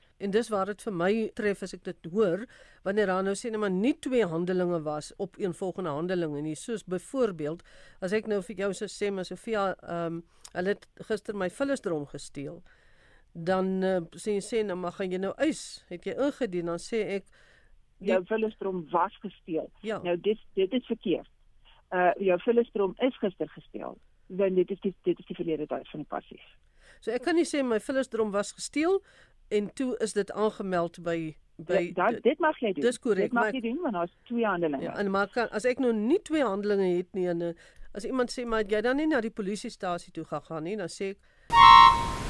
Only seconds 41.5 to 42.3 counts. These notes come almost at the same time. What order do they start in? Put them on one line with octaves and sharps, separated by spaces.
A#5 C#6 C6 E6